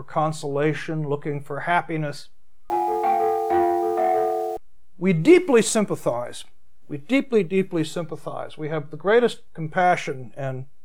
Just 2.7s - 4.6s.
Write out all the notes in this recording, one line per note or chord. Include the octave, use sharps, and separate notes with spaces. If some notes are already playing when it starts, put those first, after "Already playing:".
Already playing: F4 F5 F#5 G#5
A4
F5 G5
A4
F4 F5 G5
A4
E5 F#5
A4